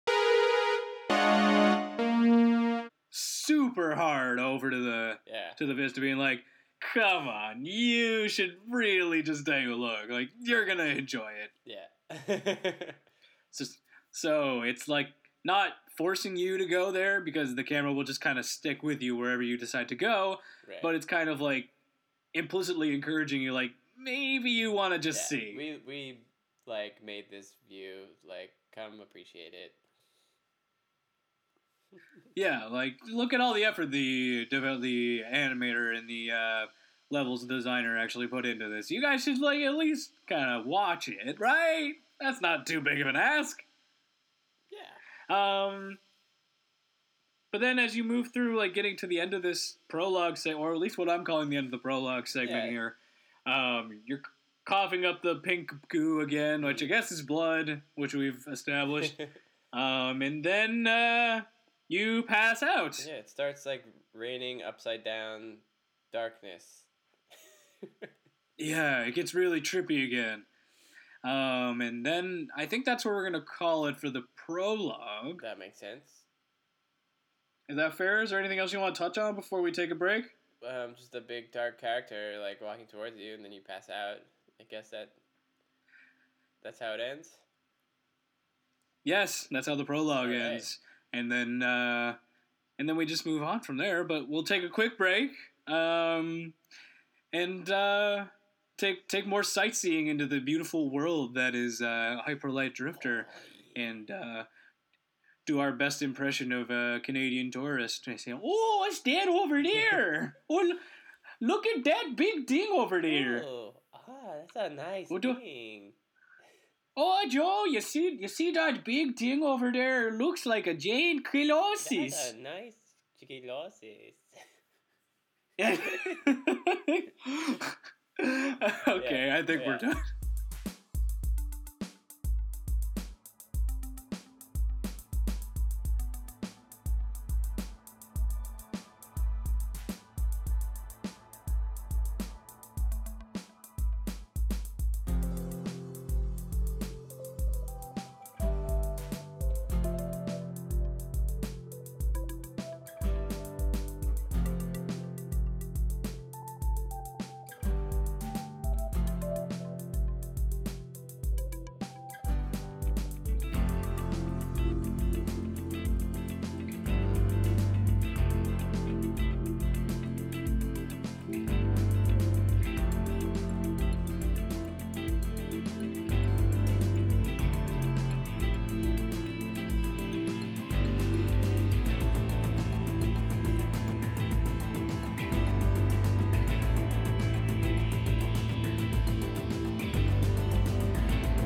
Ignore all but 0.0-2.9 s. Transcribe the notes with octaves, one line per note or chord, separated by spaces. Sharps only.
G#4 A#4 B4
G#3 D4 F4 C#5 D#5 F#5
A#3